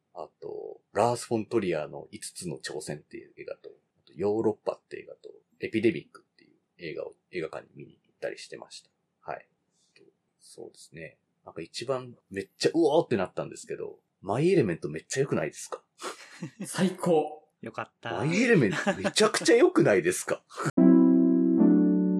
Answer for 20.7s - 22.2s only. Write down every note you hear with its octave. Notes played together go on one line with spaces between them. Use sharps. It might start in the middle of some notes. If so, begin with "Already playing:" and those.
F#3 C4 E4
F#3 A3 D4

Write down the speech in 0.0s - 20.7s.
あと、ラース・フォントリアの5つの挑戦っていう映画と、あとヨーロッパって映画と、エピデミックっていう映画を映画館に見に行ったりしてました。はい。とそうですね。なんか一番めっちゃうおーってなったんですけど、マイエレメントめっちゃ良くないですか？最高よかった。マイエレメントめちゃくちゃ良くないですか？